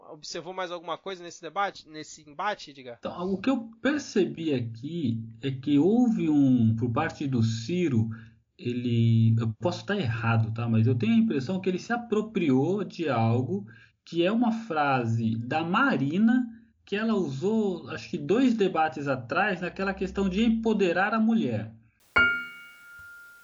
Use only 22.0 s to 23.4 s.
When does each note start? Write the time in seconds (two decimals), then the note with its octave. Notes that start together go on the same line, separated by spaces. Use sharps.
22.16 F6 C#7